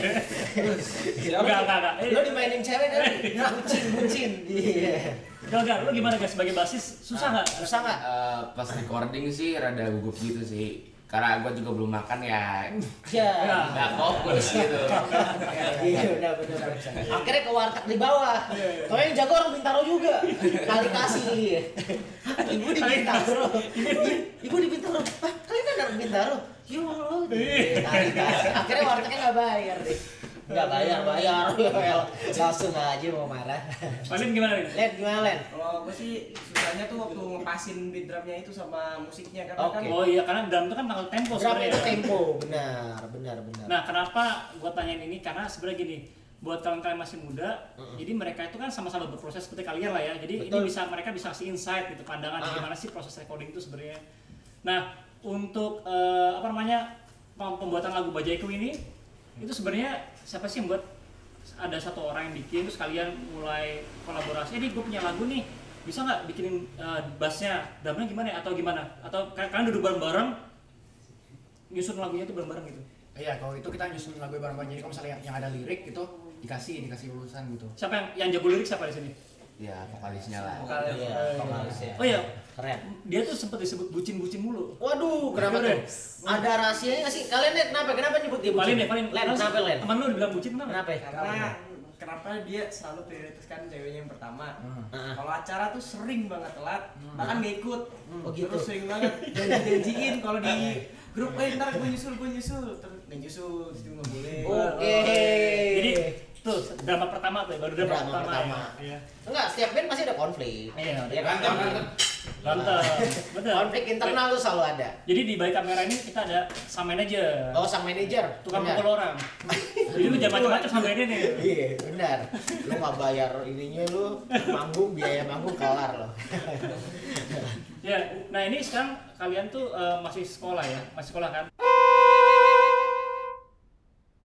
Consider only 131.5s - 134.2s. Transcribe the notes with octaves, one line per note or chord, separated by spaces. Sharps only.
B4 C5